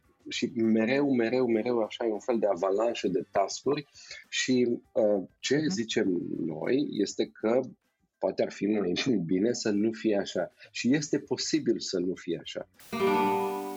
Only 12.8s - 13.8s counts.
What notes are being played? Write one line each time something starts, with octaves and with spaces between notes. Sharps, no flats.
A#3
G3
D4
B3